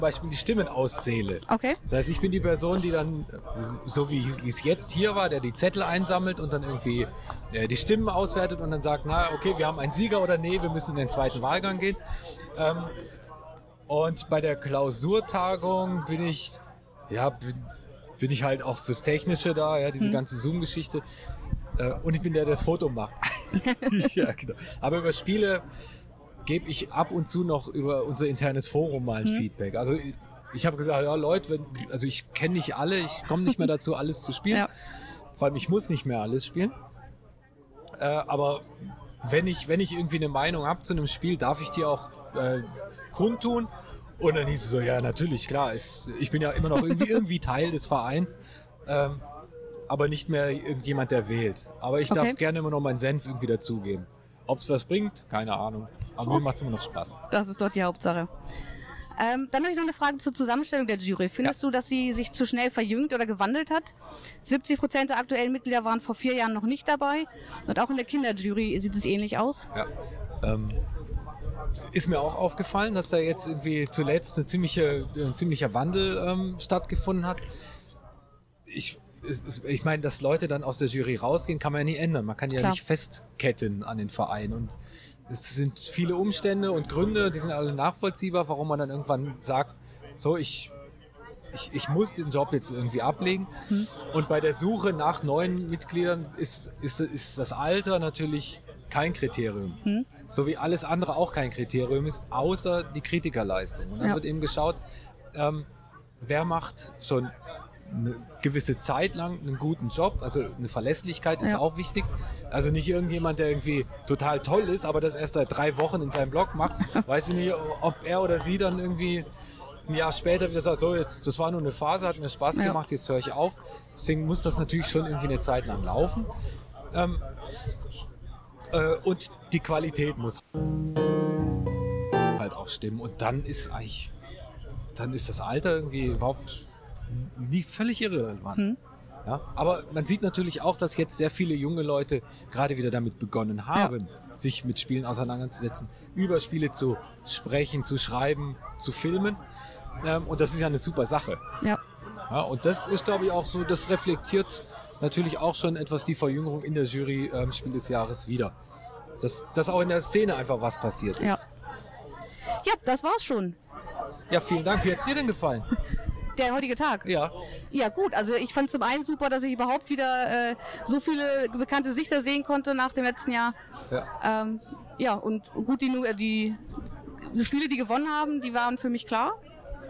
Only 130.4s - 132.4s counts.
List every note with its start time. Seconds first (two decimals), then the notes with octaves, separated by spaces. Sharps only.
130.54 C2 D#3
130.96 D3 D#3 F3 F#3
131.39 C#2 F#2 B2
131.66 B4
132.13 A#2 E3 G4 A4 G5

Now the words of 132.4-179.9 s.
halt auch stimmen. Und dann ist eigentlich, dann ist das Alter irgendwie überhaupt nie völlig irrelevant. Ja, aber man sieht natürlich auch, dass jetzt sehr viele junge Leute gerade wieder damit begonnen haben, sich mit Spielen auseinanderzusetzen, über Spiele zu sprechen, zu schreiben, zu filmen. Ähm, und das ist ja eine super Sache. Ja. Ja, und das ist, glaube ich, auch so, das reflektiert natürlich auch schon etwas die Verjüngerung in der Jury ähm, Spiel des Jahres wieder. Dass, dass auch in der Szene einfach was passiert ist. Ja. Ja, das war's schon. ja vielen Dank. Wie hat's dir denn gefallen? Der heutige Tag. Ja. Ja gut, also ich fand zum einen super, dass ich überhaupt wieder äh, so viele bekannte Sichter sehen konnte nach dem letzten Jahr. ja. Ähm, ja, und gut, die, Nu- äh, die, die Spiele, die gewonnen haben, die waren für mich klar.